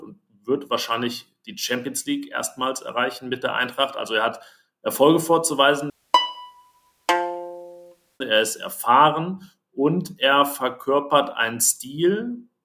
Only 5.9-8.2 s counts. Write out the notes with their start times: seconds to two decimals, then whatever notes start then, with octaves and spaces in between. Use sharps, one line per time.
6.14 B5
7.09 F3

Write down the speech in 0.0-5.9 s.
und wird wahrscheinlich die Champions League erstmals erreichen mit der Eintracht. Also er hat Erfolge vorzuweisen,